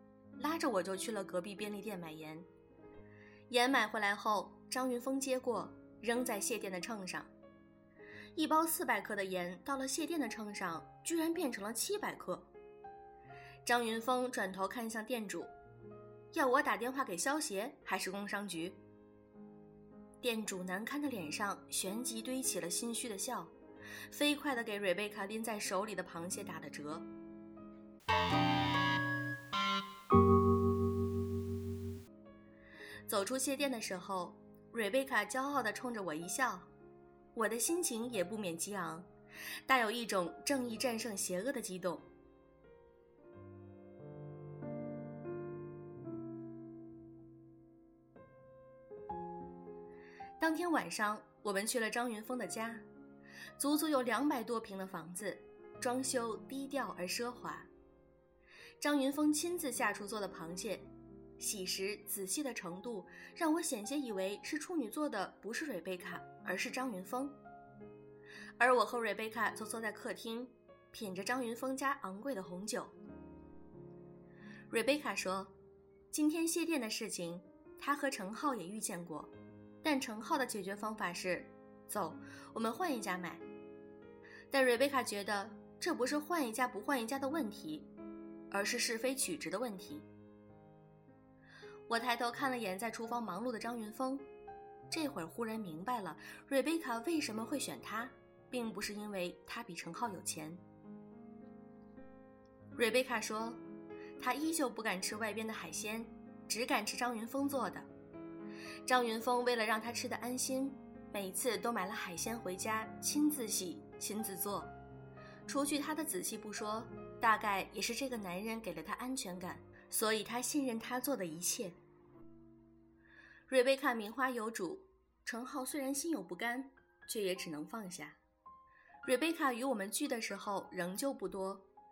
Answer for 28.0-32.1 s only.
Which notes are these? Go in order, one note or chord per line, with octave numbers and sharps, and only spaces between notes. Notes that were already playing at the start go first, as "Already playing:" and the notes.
F2 A4 D#5 B5 C#6 G6 A#6
B2 D4 A#4 E5 G5 D#6
C#5 G#6
G3 C6
F#2 A#3 G4 C#6 D#6